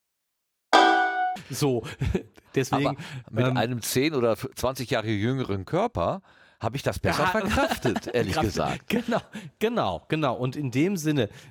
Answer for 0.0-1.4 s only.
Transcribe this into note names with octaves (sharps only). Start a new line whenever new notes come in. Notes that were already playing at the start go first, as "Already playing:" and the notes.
E4 G4 F#5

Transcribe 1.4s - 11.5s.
So, deswegen. Aber mit ähm, einem 10 oder 20 Jahre jüngeren Körper habe ich das besser Ja, verkraftet, ehrlich gesagt. Genau, genau, genau. Und in dem Sinne